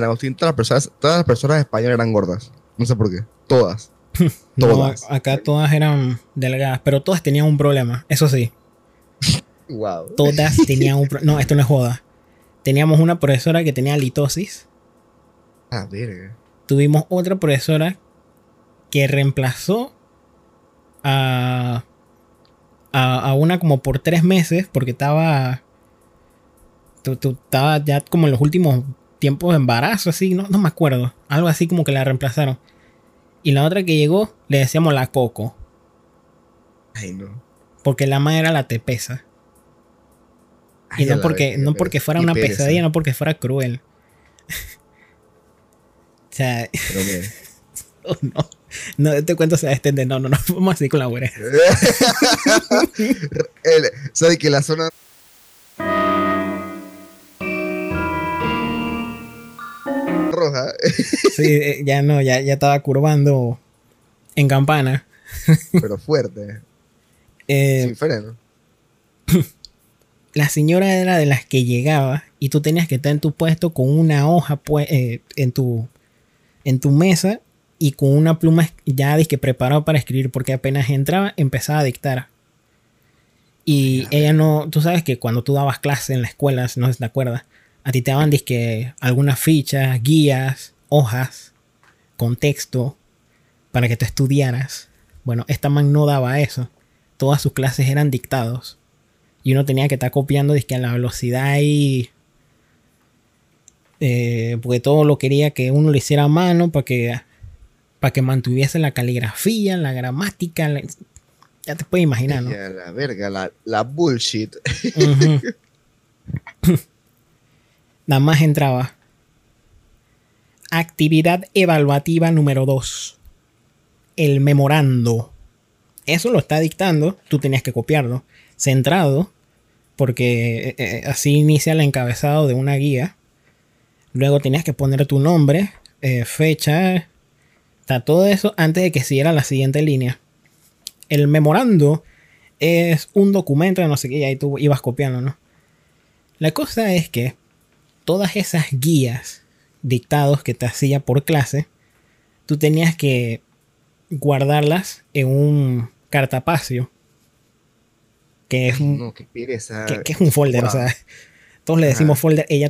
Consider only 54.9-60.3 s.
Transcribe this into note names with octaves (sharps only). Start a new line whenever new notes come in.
F#2 G3 D4 E4 D#5
F#3 D#4 D6 D7 E7
E2 D#3 F#3 E4 F6 E7
D#1 D2 D#3 A#3 A#4 D6 F7
D6 F6
C4 C#4 C#5
F3 C4 D#4 D#5